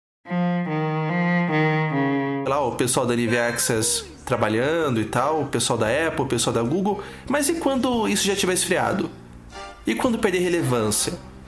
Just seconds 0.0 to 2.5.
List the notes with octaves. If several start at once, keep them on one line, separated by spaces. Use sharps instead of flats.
F3
D#3
F3
D#3
C#3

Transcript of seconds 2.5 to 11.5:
lá o pessoal da NV Access trabalhando e tal, o pessoal da Apple, o pessoal da Google, mas e quando isso já tiver esfriado? E quando perder relevância?